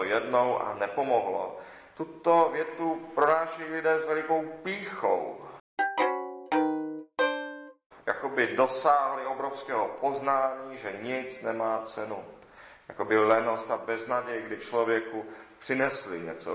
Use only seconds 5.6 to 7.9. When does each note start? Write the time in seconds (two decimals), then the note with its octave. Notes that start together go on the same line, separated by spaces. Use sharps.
5.79 G4
5.98 C#4 F#4 C5 B5
6.52 D#3 B4
7.19 D4 C5